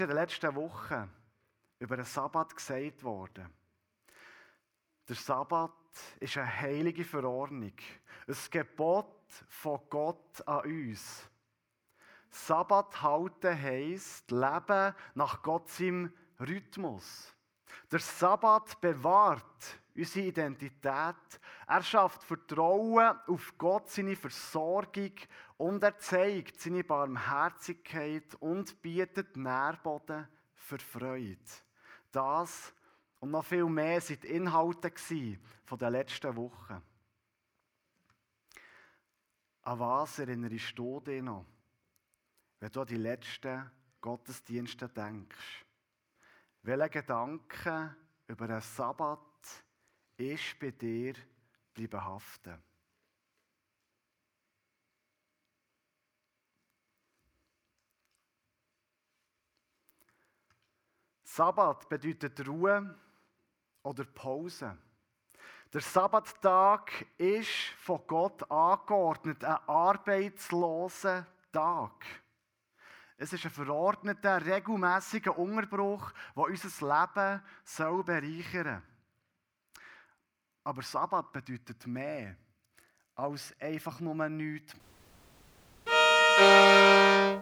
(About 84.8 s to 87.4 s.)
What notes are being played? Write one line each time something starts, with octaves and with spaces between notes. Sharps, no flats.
A#4 D#5
G3